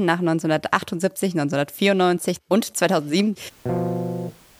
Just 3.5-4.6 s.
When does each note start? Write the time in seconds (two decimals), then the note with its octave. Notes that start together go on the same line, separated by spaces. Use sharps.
3.66 B2 F3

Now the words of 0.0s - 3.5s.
Nach 1978, 1994 und 2007